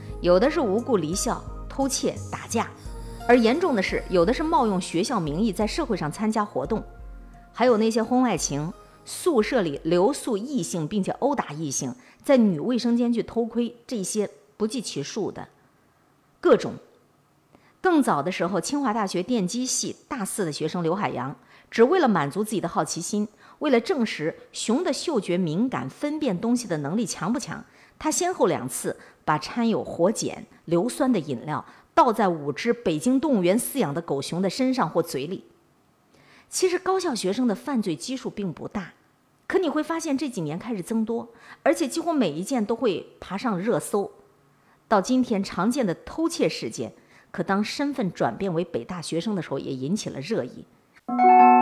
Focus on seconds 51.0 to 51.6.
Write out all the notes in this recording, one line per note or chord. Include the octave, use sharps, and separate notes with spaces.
B3
F#5
F#4
A5
B3 A5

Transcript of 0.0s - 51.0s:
有的是无故离校、偷窃、打架，而严重的是，有的是冒用学校名义在社会上参加活动，还有那些婚外情。宿舍里留宿异性，并且殴打异性，在女卫生间去偷窥，这些不计其数的各种。更早的时候，清华大学电机系大四的学生刘海洋只为了满足自己的好奇心，为了证实熊的嗅觉敏感、分辨东西的能力强不强，他先后两次把掺有活碱、硫酸的饮料倒在五只北京动物园饲养的狗熊的身上或嘴里。其实高校学生的犯罪基数并不大，可你会发现这几年开始增多，而且几乎每一件都会爬上热搜。到今天，常见的偷窃事件，可当身份转变为北大学生的时候，也引起了热议。